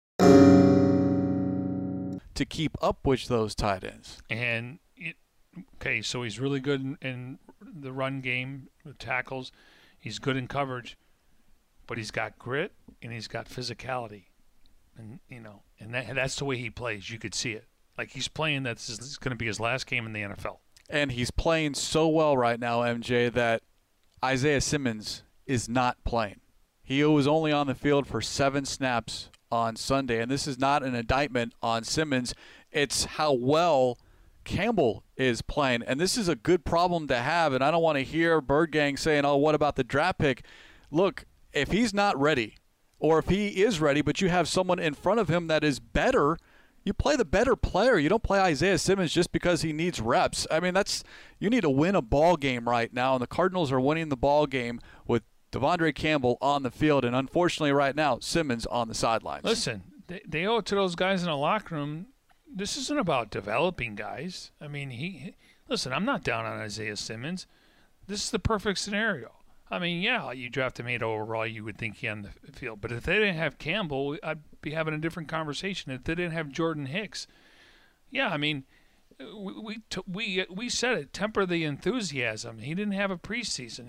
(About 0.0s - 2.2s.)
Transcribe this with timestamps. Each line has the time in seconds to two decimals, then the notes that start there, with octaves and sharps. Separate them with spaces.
0.20 B1 G2 C#3